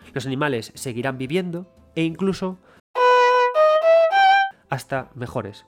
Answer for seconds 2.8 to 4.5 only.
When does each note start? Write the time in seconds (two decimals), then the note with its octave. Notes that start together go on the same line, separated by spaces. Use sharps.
2.98 B4
3.56 D#5
3.84 E5
4.13 G5